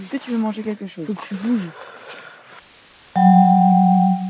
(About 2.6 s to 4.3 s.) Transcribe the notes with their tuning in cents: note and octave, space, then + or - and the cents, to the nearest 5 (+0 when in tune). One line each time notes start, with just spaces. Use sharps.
F#3 +0 G5 +0